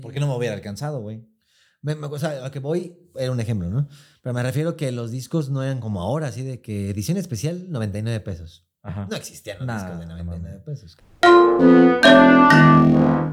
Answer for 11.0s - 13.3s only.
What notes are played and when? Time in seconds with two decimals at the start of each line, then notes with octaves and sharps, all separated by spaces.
11.23 G#1 A#2 D3 F4 F5 C6
11.59 F2 B3
12.03 F1 D4 C#5 E5 G6
12.50 E1 D#3 A#6
12.90 C2 F2 B2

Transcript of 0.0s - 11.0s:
¿Por qué no me hubiera alcanzado, güey? O sea, a que voy era un ejemplo, ¿no? Pero me refiero que los discos no eran como ahora, así de que edición especial, 99 pesos. Ajá. No existían los Nah, discos de 99 no, pesos.